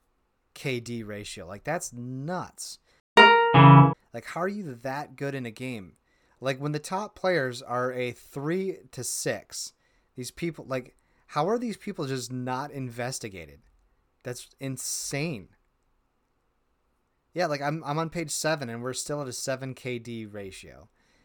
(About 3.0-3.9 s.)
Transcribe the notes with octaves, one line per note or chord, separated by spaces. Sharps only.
A#4
C#3 E3